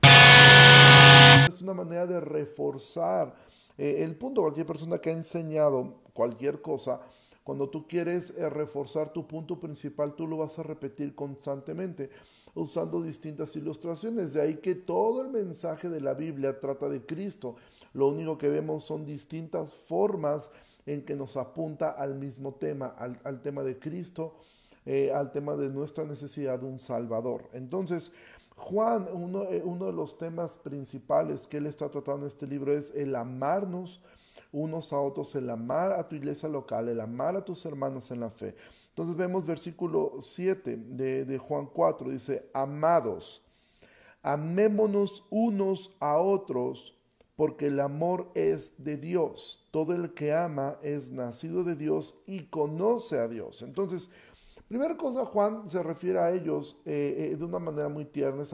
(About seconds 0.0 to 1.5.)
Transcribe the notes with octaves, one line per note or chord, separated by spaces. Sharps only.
C#3 B3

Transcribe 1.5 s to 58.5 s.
Es una manera de reforzar eh, el punto. Cualquier persona que ha enseñado cualquier cosa, cuando tú quieres eh, reforzar tu punto principal, tú lo vas a repetir constantemente usando distintas ilustraciones. De ahí que todo el mensaje de la Biblia trata de Cristo. Lo único que vemos son distintas formas en que nos apunta al mismo tema, al, tema de Cristo, eh, al tema de nuestra necesidad de un Salvador. Entonces, Juan, uno, eh, uno, de los temas principales que él está tratando en este libro es el amarnos unos a otros, el amar a tu iglesia local, el amar a tus hermanos en la fe. Entonces vemos versículo 7 de, de Juan 4, dice, amados, amémonos unos a otros, porque el amor es de Dios. Todo el que ama es nacido de Dios y conoce a Dios. Entonces, Primera cosa, Juan se refiere a ellos eh, eh, de una manera muy tierna, es